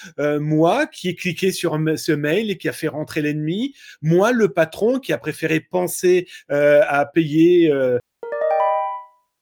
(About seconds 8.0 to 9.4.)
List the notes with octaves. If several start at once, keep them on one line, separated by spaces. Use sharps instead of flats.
A#4
D5
D#5
G5
B5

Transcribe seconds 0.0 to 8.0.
euh, moi qui ai cliqué sur ce mail et qui a fait rentrer l'ennemi, moi, le patron qui a préféré penser euh, à payer